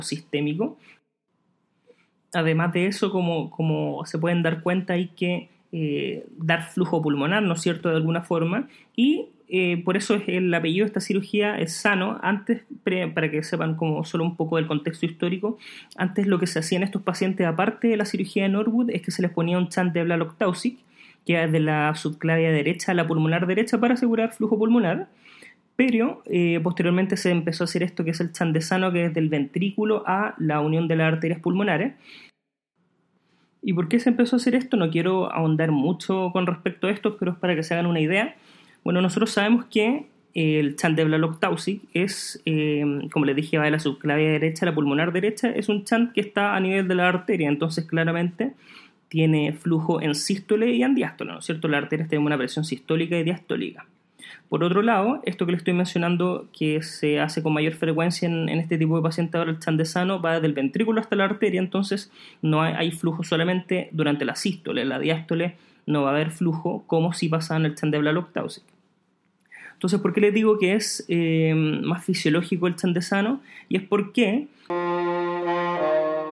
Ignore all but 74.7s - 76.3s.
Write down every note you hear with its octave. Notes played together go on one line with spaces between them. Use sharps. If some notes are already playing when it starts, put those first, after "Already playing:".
Already playing: F3
F3
D#3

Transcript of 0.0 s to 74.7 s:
sistémico. Además de eso, como, como se pueden dar cuenta, hay que eh, dar flujo pulmonar, ¿no es cierto?, de alguna forma, y eh, por eso es el apellido de esta cirugía es sano. Antes, para que sepan como solo un poco del contexto histórico, antes lo que se hacía en estos pacientes, aparte de la cirugía de Norwood, es que se les ponía un chant de Blalok-Taussig, que es de la subclavia derecha a la pulmonar derecha para asegurar flujo pulmonar. Pero eh, posteriormente se empezó a hacer esto que es el chant de sano, que es del ventrículo a la unión de las arterias pulmonares. ¿Y por qué se empezó a hacer esto? No quiero ahondar mucho con respecto a esto, pero es para que se hagan una idea. Bueno, nosotros sabemos que el chant de Blalok-Taussig es, eh, como les dije, va de la subclavia derecha la pulmonar derecha, es un chant que está a nivel de la arteria, entonces claramente tiene flujo en sístole y en diástole, ¿no es cierto? La arteria tiene una presión sistólica y diastólica. Por otro lado, esto que le estoy mencionando, que se hace con mayor frecuencia en, este tipo de pacientes ahora, el chandesano, va desde el ventrículo hasta la arteria, entonces no hay, flujo solamente durante la sístole, la diástole no va a haber flujo como si pasaba en el chan de Blalock-Taussig. Entonces, ¿por qué les digo que es eh, más fisiológico el de sano? Y es porque